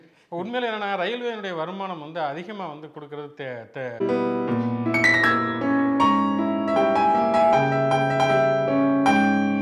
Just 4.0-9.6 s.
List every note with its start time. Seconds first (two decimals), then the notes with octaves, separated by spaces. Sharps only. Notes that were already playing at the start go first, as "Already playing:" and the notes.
Already playing: B2 G3 E4
4.09 B3
4.48 A#2
4.86 E4
4.94 C#7
5.04 B6
5.14 A#6
5.23 A#3 E6 G#6
5.61 C#4
6.00 G#2 A#5 C#6
6.38 E4
6.68 E5
6.76 G3 G5
6.95 E5 G#5
7.14 A#3 E5
7.34 E5 G#5
7.53 C#3 G5
7.72 E5
7.91 C#3 G5
8.10 E5
8.20 G5
8.29 G3 E5
8.68 C#4
9.06 G#2 G5